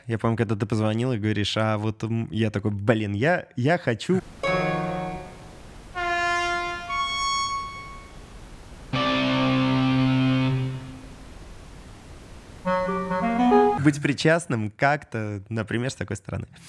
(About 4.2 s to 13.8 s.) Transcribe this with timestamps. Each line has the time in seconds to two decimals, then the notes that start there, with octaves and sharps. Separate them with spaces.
4.43 D#3 F3 F#3 C#5
5.96 F4
6.90 C#6
8.93 C3 D5
12.66 F#3
12.88 G4
13.10 F#3
13.22 A#3
13.39 B3
13.51 G#4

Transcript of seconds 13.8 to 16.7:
быть причастным как-то, например, с такой стороны.